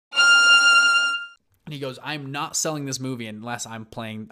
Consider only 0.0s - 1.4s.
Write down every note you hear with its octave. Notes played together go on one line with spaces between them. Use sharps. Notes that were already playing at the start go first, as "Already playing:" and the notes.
F6